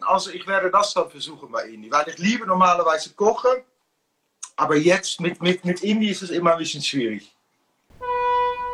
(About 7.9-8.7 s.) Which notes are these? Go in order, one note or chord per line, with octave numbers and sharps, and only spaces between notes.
B4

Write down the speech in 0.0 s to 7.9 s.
Also ich werde das dann versuchen bei Indie, weil ich liebe normalerweise kochen. Aber jetzt mit, mit, mit Indie ist es immer ein bisschen schwierig.